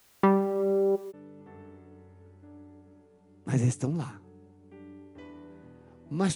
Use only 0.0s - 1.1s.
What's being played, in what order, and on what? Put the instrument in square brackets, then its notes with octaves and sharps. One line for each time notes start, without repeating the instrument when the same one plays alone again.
[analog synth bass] G3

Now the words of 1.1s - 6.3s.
Mas eles estão lá. Mas